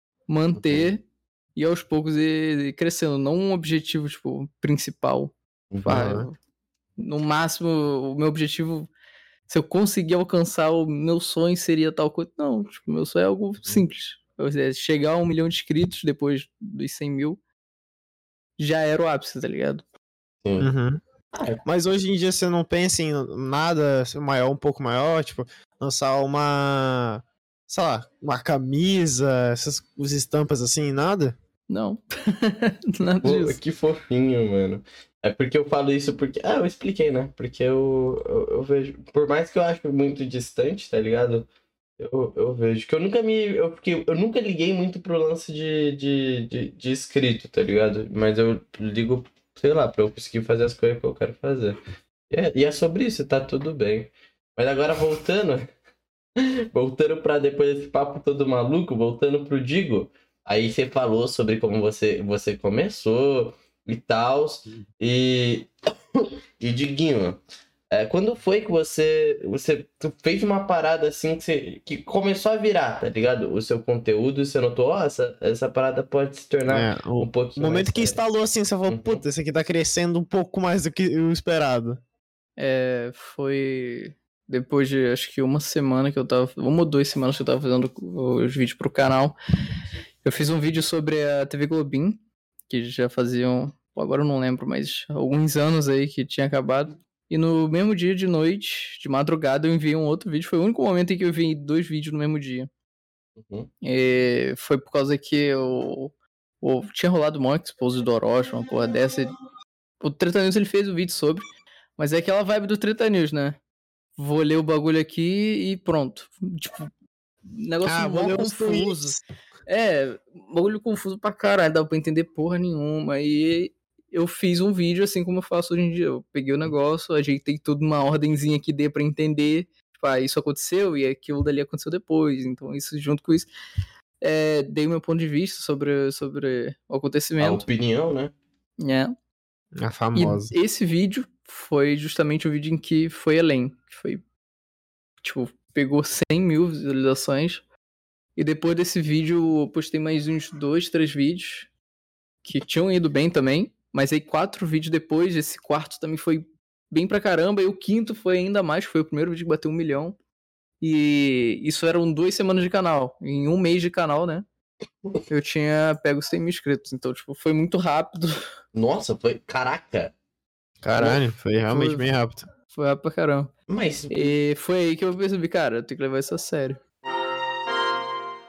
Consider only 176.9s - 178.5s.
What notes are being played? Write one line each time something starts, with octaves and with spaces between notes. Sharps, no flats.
C3 F3 C4 A#5
A#5
C3 F3 A#3 C6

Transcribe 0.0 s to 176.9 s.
manter e aos poucos ir, crescendo, não um objetivo, tipo, principal. Tipo, ah, Uhum. no máximo, o meu objetivo, se eu conseguir alcançar o meu sonho, seria tal coisa. Não, tipo, meu sonho é algo simples. Ou seja, chegar a um milhão de inscritos depois dos 100 mil, já era o ápice, tá ligado? Sim. Uhum. Ah, Mas hoje em dia você não pensa em nada maior, um pouco maior, tipo, lançar uma. Sei lá, uma camisa, essas os estampas assim, nada? Não. Nada Pô, disso. que fofinho, mano. É porque eu falo isso porque. Ah, eu expliquei, né? Porque eu, eu, eu vejo. Por mais que eu acho muito distante, tá ligado? Eu, eu vejo que eu nunca me. Eu, porque eu nunca liguei muito pro lance de, de, de, de escrito, tá ligado? Mas eu ligo, sei lá, pra eu conseguir fazer as coisas que eu quero fazer. E é, e é sobre isso, tá tudo bem. Mas agora voltando. voltando pra depois desse papo todo maluco, voltando pro Digo. Aí você falou sobre como você, você começou e tal. E. E Diguinho, é, quando foi que você. Você tu fez uma parada assim que, você, que começou a virar, tá ligado? O seu conteúdo e você notou, ó, essa, essa parada pode se tornar É, o um pouquinho. momento mais que instalou assim, você falou, Uhum. puta, esse aqui tá crescendo um pouco mais do que o esperado. É, foi depois de acho que uma semana que eu tava. Uma ou duas semanas que eu tava fazendo os vídeos pro canal. Eu fiz um vídeo sobre a TV Globin, que já faziam. Agora eu não lembro, mas alguns anos aí que tinha acabado. E no mesmo dia de noite, de madrugada, eu enviei um outro vídeo. Foi o único momento em que eu enviei dois vídeos no mesmo dia. Uhum. E foi por causa que eu, eu tinha rolado um expose do Orochi, uma porra dessa. e O Treta News ele fez o vídeo sobre, mas é aquela vibe do Treta News, né? Vou ler o bagulho aqui e pronto. Tipo, negócio Ah, mó confuso. tweets. É, bagulho confuso pra caralho, dava pra entender porra nenhuma. E eu fiz um vídeo assim como eu faço hoje em dia. Eu peguei o negócio, ajeitei tudo numa ordemzinha que dê pra entender. Tipo, ah, isso aconteceu e aquilo dali aconteceu depois. Então, isso junto com isso. é, dei o meu ponto de vista sobre, sobre o A acontecimento. opinião, né? né? A famosa. E esse vídeo foi justamente o vídeo em que foi além. Que foi. Tipo, pegou 100 mil visualizações. E depois desse vídeo, eu postei mais uns dois, três vídeos. Que tinham ido bem também. Mas aí, quatro vídeos depois, esse quarto também foi bem pra caramba. E o quinto foi ainda mais. Foi o primeiro vídeo que bateu um milhão. E isso eram duas semanas de canal. Em um mês de canal, né? Eu tinha pego 100 mil inscritos. Então, tipo, foi muito rápido. Nossa, foi. Caraca! Caralho, foi realmente Foi- bem rápido. Foi rápido pra caramba. Mas. E foi aí que eu percebi, cara, eu tenho que levar isso a sério.